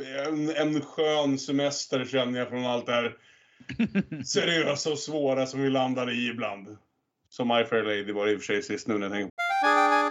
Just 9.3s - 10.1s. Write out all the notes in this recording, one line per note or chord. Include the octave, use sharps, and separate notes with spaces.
F5
G5
D4 G#4 G#5
G5
G#5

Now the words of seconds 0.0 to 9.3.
en, en skön semester känner jag från allt det här seriösa och svåra som vi landade i ibland. Som My Fair Lady var det i och för sig sist nu när jag tänker